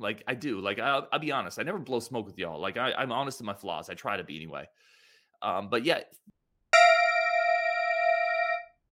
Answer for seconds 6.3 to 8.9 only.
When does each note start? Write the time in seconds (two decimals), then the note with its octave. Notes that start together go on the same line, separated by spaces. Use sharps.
6.73 E5 F5 A#6 D7